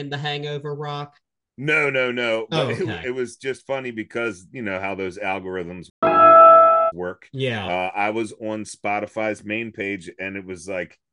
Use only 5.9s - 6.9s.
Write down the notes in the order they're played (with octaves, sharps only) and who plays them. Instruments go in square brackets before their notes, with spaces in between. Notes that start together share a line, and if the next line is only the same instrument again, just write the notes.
[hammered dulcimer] E5 F5 G#5